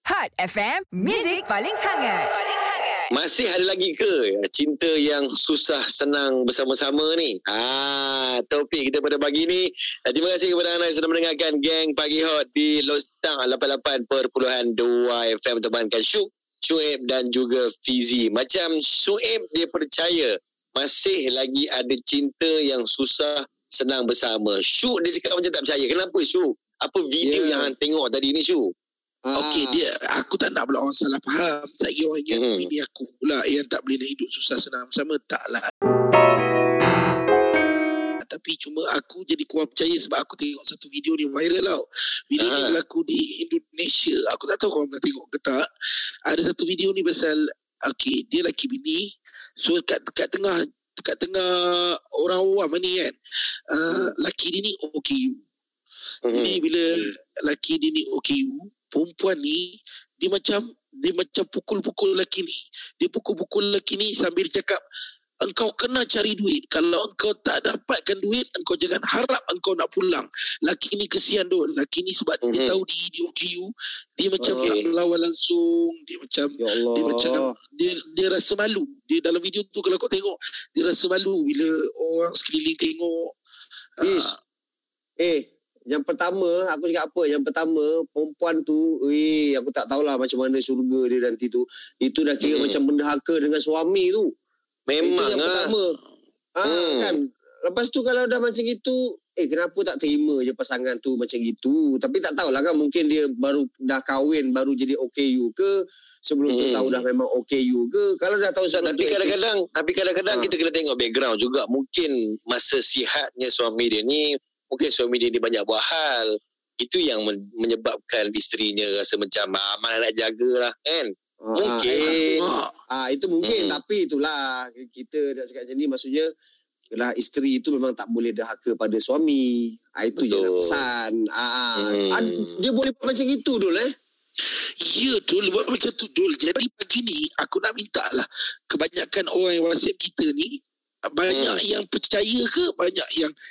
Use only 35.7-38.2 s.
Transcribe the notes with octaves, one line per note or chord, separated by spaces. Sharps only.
B2 A3 G4
F4 C#5 D#5 E5 A#5 B5
E4 F#4 B4
B1 F2 C3
G#4 C5 F#5
D#4 G6 C#7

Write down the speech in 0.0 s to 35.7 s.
Hot FM Music paling hangat Paling hangat Masih ada lagi ke cinta yang susah senang bersama-sama ni? Ah, topik kita pada pagi ni. Uh, terima kasih kepada anda yang sudah mendengarkan Geng Pagi Hot di Lostang 88.2 FM temankan Syuk, Syuib dan juga Fizi. Macam Syuib dia percaya masih lagi ada cinta yang susah senang bersama. Syuk dia cakap macam tak percaya. Kenapa Syuk? Apa video Ya. yang hang tengok tadi ni Syuk? Ah. Okey dia aku tak nak pula orang salah faham. Saya orang yang Mhm. bini aku pula yang tak boleh nak hidup susah senang bersama tak lah.